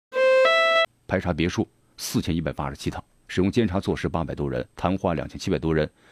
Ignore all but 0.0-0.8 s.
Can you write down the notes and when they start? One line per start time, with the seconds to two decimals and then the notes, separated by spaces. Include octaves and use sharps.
0.14 C5
0.45 E5